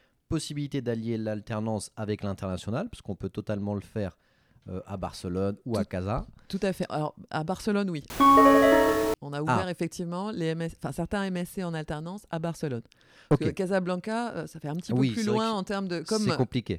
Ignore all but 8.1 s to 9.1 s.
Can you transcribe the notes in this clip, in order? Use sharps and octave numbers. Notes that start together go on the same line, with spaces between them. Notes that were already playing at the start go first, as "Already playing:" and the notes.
C#4 C#6
A4 D#5
C#5
A4 D#5
E5
D#4
A4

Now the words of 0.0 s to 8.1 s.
possibilité d'allier l'alternance avec l'international, parce qu'on peut totalement le faire euh, à Barcelone ou à Casa. Tout à fait. Alors, à Barcelone, oui.